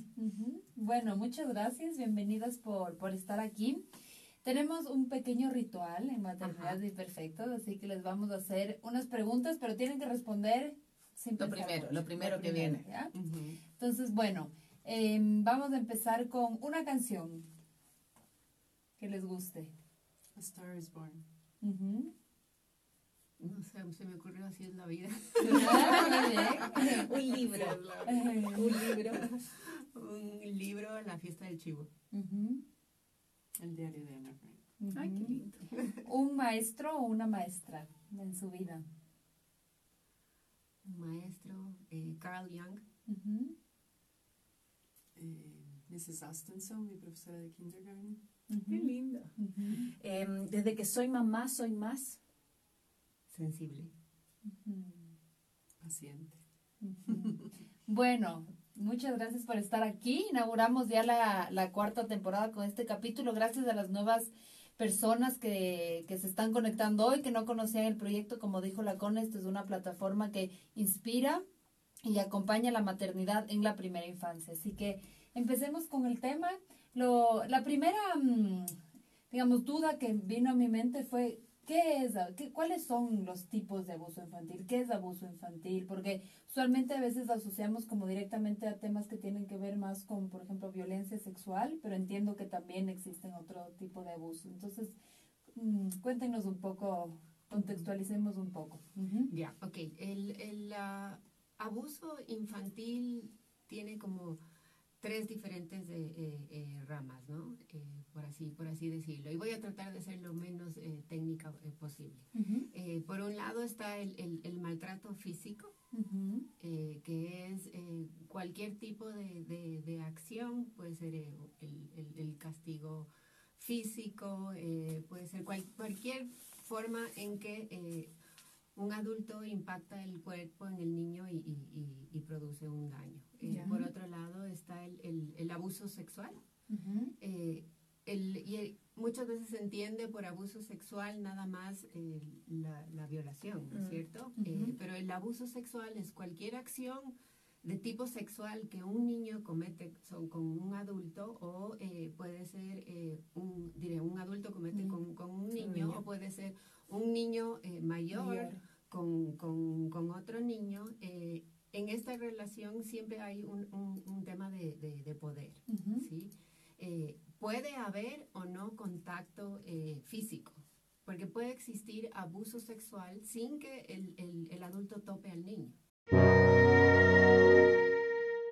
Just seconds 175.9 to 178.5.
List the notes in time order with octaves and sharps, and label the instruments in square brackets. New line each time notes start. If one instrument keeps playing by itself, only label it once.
[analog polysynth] F#2 B2 [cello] A#4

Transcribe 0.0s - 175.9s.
Uh -huh. Bueno, muchas gracias, bienvenidas por, por estar aquí. Tenemos un pequeño ritual en maternidad y perfectos, así que les vamos a hacer unas preguntas, pero tienen que responder sin Lo primero, lo primero lo que viene. ¿ya? Uh -huh. Entonces, bueno, eh, vamos a empezar con una canción que les guste. A Star is Born. Uh -huh. No sé, se me ocurrió así es la vida. un libro. un libro. un libro, La fiesta del chivo. Uh -huh. El diario de Ana Frank. Uh -huh. Ay, qué lindo. ¿Un maestro o una maestra en su vida? Un maestro, eh, Carl Jung. Uh -huh. eh, Mrs. Austenson, mi profesora de kindergarten. Uh -huh. Qué lindo. eh, desde que soy mamá, soy más sensible. Paciente. bueno, Muchas gracias por estar aquí. Inauguramos ya la, la, cuarta temporada con este capítulo. Gracias a las nuevas personas que, que, se están conectando hoy, que no conocían el proyecto. Como dijo la CONE, esto es una plataforma que inspira y acompaña la maternidad en la primera infancia. Así que empecemos con el tema. Lo, la primera, mm, digamos, duda que vino a mi mente fue ¿Qué es, qué, ¿Cuáles son los tipos de abuso infantil? ¿Qué es abuso infantil? Porque usualmente a veces asociamos como directamente a temas que tienen que ver más con, por ejemplo, violencia sexual, pero entiendo que también existen otro tipo de abuso. Entonces, mmm, cuéntenos un poco, contextualicemos un poco. Ya, yeah, ok. El, el uh, abuso infantil tiene como tres diferentes eh, eh, ramas, ¿no? Eh, por así por así decirlo. Y voy a tratar de ser lo menos eh, técnica posible. Uh -huh. por un lado está el, el, el maltrato físico, uh -huh. que es cualquier tipo de, de, de, acción, puede ser el, el castigo físico, puede ser cual, cualquier forma en que un adulto impacta el cuerpo en el niño y, y, y produce un daño. Eh, por otro lado está el, el, el abuso sexual. Uh -huh. eh, el, y muchas veces se entiende por abuso sexual nada más eh, la, la, violación, ¿no es cierto? Uh -huh. pero el abuso sexual es cualquier acción de tipo sexual que un niño comete son, con un adulto o eh, puede ser un, diré, un adulto comete uh -huh. con, con, un niño o puede ser un niño mayor, mayor. Con, con, con, otro niño en esta relación siempre hay un, un, un tema de, de, de poder, Ujú. ¿sí? Eh, puede haber o no contacto eh, físico, porque puede existir abuso sexual sin que el, el, el adulto tope al niño.